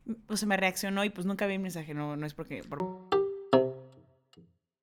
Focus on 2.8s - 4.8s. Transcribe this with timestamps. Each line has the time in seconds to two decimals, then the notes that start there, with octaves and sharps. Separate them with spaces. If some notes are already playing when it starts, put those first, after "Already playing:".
Already playing: F#3
3.12 G4
3.53 C3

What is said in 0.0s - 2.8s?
o sea, me reaccionó y pues nunca vi el mensaje, no, no es porque por